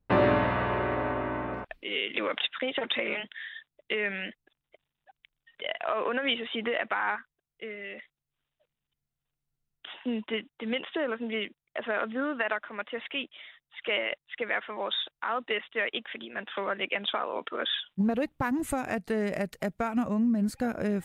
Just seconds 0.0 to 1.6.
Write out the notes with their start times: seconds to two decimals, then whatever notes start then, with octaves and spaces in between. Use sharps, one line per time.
0.10 B1 F2 G#2 F#3 F#4 D5